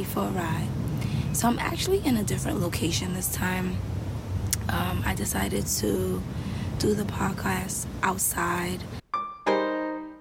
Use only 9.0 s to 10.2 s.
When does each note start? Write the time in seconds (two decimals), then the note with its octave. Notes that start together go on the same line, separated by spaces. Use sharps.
9.14 D6
9.47 G3 D#4 G#4 A#4 C5